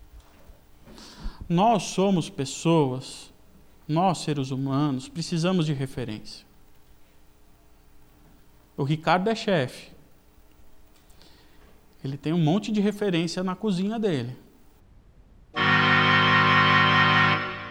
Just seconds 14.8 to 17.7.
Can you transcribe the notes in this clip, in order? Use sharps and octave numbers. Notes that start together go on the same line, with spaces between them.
G#2 D#3 G3 B3 F#4 C6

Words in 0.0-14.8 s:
Nós somos pessoas, nós seres humanos, precisamos de referência. O Ricardo é chefe. Ele tem um monte de referência na cozinha dele.